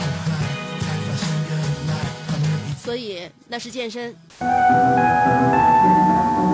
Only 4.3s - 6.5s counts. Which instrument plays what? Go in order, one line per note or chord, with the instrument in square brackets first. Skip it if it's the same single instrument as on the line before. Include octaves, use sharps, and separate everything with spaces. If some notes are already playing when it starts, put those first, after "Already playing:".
[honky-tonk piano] E2 [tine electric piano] F#5
[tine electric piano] G5
F#5
[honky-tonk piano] C3 E3
[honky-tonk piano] E2 [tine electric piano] G#5
[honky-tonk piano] C3 E3
[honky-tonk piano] D#2 [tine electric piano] A5
[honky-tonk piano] D#3 F#3
D#2
D#3 F#3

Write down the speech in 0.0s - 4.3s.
所以那是健身，